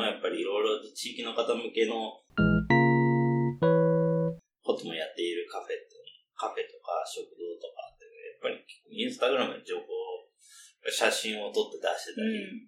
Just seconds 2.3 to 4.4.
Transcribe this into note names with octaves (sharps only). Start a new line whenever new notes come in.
A#1 E3 G#3 F6
C#3 A#3 F4 A#5 B6
E3 B4 C#5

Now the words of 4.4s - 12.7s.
こともやっているカフェって、カフェとか食堂とかって、やっぱりインスタグラムに情報、写真を撮って出してたり、